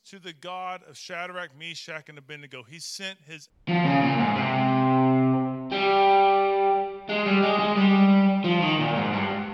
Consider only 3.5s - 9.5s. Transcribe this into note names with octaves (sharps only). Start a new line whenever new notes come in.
F3
C#3
A#2
G#2
C3
G3
G#3
G3
G#3
G#3
G3
F3
D#3
A#2
G#2
G2